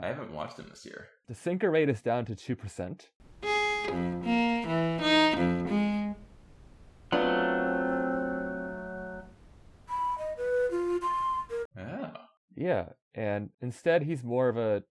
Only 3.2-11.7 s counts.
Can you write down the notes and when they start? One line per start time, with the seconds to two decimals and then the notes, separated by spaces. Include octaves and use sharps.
3.44 G#4
3.92 F2
4.24 A#3
4.67 E3
5.01 D#4
5.37 F2
5.68 G#3
7.12 F#3 A3 B3 C4 D4 F4
9.89 B5
10.18 D#5
10.37 B4
10.71 F4
11.02 C6
11.50 A#4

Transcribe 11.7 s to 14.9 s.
Oh. Yeah. And instead, he's more of a.